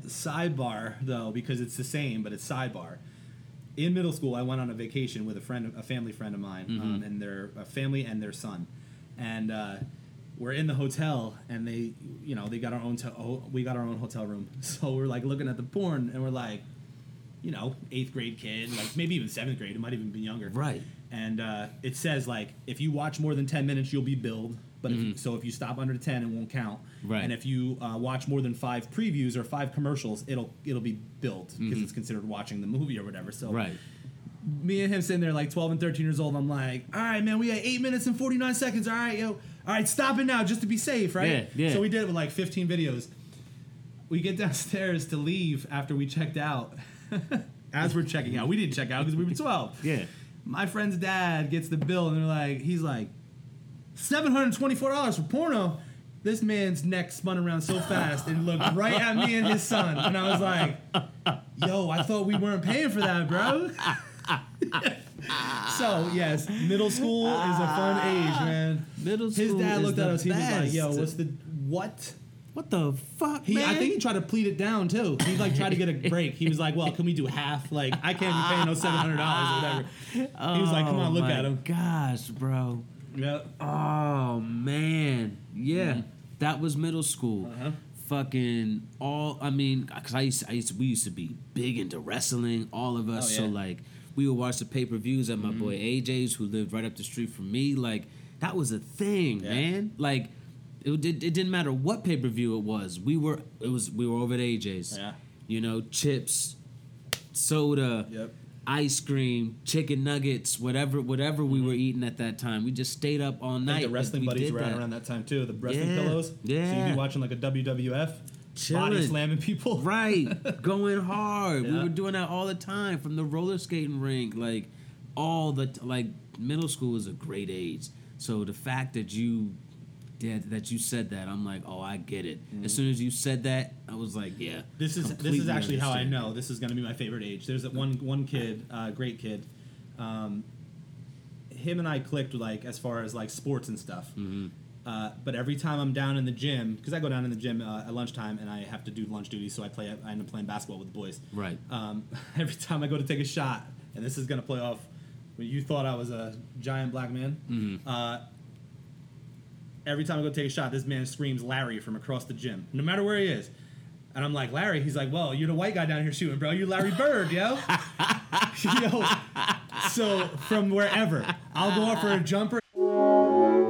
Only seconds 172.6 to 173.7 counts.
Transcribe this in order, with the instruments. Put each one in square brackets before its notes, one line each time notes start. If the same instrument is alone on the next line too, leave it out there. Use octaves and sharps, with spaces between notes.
[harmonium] G#3 [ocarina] F#4
[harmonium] C#4
A2
E4